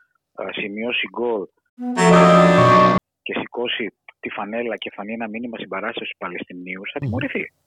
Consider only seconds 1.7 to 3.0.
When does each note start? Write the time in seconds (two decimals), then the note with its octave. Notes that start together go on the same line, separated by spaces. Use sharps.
1.78 B3
1.97 F3 F#3 A3
2.11 F#2 D4 G4 D#5 D#6 E6
2.58 B1 D#5 C#6
2.81 C4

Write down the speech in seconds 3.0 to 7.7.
και σηκώσει τη φανέλα και φανεί ένα μήνυμα συμπαράστασης στους Παλαιστινίους, θα τιμωρηθεί.